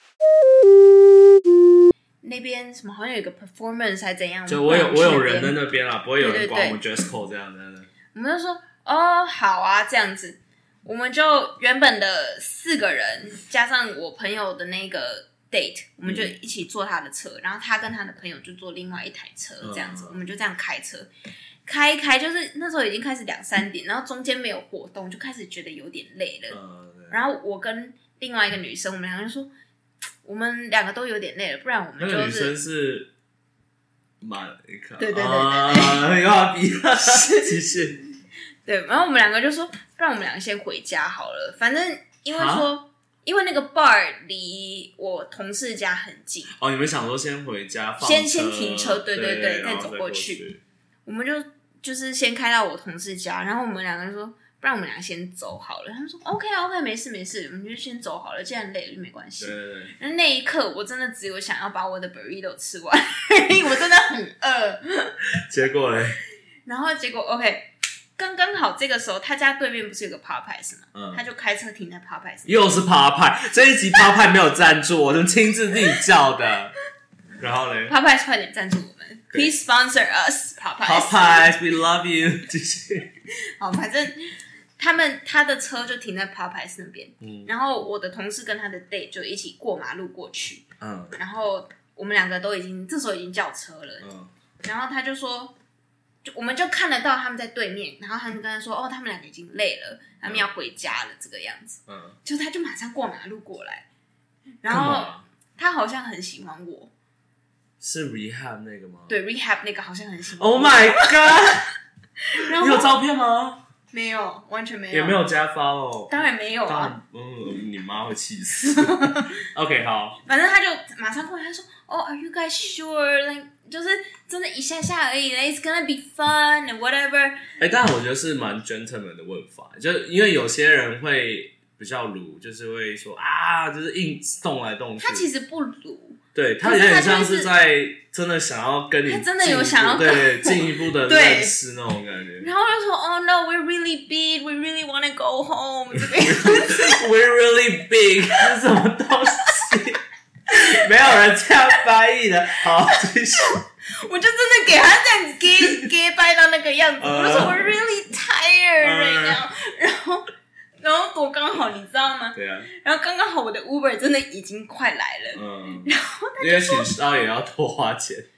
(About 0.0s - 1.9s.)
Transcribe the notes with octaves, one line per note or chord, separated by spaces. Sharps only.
D#5
C5
G4
F4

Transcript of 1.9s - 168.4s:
那边什么好像有一个 performance 还怎样？就我有我有人在那边啦，不会有人管我 dress code 这样的。我们就说哦，好啊，这样子，我们就 原本的四个人加上我朋友的那个 date，我们就一起坐他的车，然后他跟他的朋友就坐另外一台车，这样子，嗯我们就这样开车。开一开，就是那时候已经开始两三点，然后中间没有活动，就开始觉得有点累了。嗯，对然后我跟另外一个女生，我们两个人说，我们两个都有点累了，不然我们就是对对对对啊，又要比继续。对，然后我们两个就说，不然我们两个先回家好了。反正因为说，因为那个 bar 离我同事家很近，哦，你们想说先回家放，先先停车对对对对然后再走过去。我们就就是先开到我同事家，然后我们两个人说，不然我们俩先走好了。他们说 OK OK，没事没事，我们就先走好了，既然累了就没关系对。对对，那那一刻，我真的只有想要把我的 burrito 吃完，我真的很饿。结果嘞，然后结果 OK，刚刚好这个时候，他家对面不是有个 p 牌是吗？嗯他就开车停在 p 牌上。又是趴派，这一集趴派没有赞助，我们亲自自己叫的。然后嘞？P 牌快点赞助我们，Please sponsor us p 牌。，Popeyes，we love you， 继续。好，反正 他们他的车就停在 p 牌那边，嗯。然后我的同事跟他的 date 就一起过马路过去，嗯。然后我们两个都已经这时候已经叫车了，嗯，然后他就说，就我们就看得到他们在对面，然后他们跟他说，哦，他们两个已经累了，他们要回家了，这个样子。嗯，就他就马上过马路过来，然后他好像很喜欢我，是 rehab 那个吗？对 rehab 那个好像很新。，Oh my god！然你有照片吗？没有，完全没有，也没有加 follow。当然没有啊。当然，嗯，你妈会气死。OK，好，反正他就 马上过来，他说：“哦、a r e you guys sure? Like，就是 真的一下下而已，It's gonna be fun and whatever。哎、但我觉得是蛮 gentleman 的问法，就因为有些人会比较鲁，就是会说啊，就是硬动来动去。他其实不鲁，对他有点像是是在真的想要跟你他真的有想要对进一步的对 认识那种感觉。然后就说：“Oh no, we're really big. We really want to go home。”We're really big，这是什么东西？没有人这样翻译的。好，继续。我就真的给他这样 gay gay 掰到那个样子，呃我就说我 really tired 呃 right now，然后然后多刚好，你知道吗？对啊，然后刚刚好我的 Uber 真的已经快来了，嗯，然后他因为请烧也要多花钱。